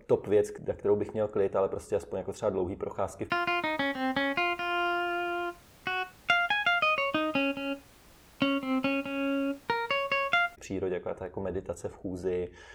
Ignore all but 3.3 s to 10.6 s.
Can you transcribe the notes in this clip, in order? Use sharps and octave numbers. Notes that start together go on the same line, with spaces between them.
F4
F4
D#4
C#4
C4
C#4
F4
F4
F#4
F5
G#5
F5
D#5
C#5
D#4
C#4
C#4
C#4
C4
C#4
C#4
A#4
C#5
C#5
F5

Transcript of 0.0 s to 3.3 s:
top věc, na kterou bych měl klid, ale prostě aspoň jako třeba dlouhý procházky v